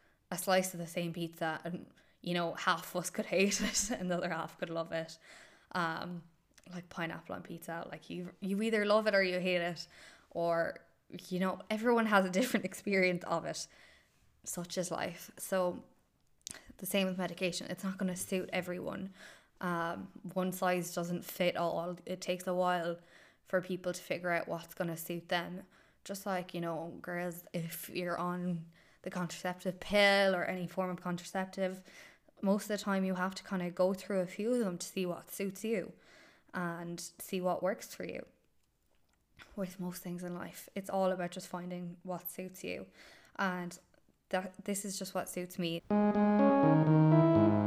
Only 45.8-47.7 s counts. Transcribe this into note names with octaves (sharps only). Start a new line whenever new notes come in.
G#3
G#3
C#4
D#3
D#3
E4
G#2